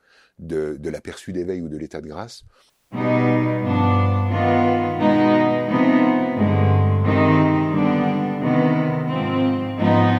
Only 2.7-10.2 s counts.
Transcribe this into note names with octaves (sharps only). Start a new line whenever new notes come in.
B2 G3 B3 D#4
G2 F3 B3 D4
D#3 B3 F4
B2 G#3 B3 D#4
C3 F3 B3 D#4
G2 D3 G#3
C3 D#3 G#3 C4 D#4
D3 G3 B3 D4
C3 D#3 B3
G#2 F3 C4
G#2 F3 B3 D#4